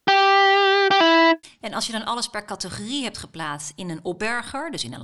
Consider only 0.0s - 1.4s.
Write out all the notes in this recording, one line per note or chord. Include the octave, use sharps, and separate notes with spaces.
G4
G4
E4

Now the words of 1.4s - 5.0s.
En als je dan alles per categorie hebt geplaatst in een opberger, dus in een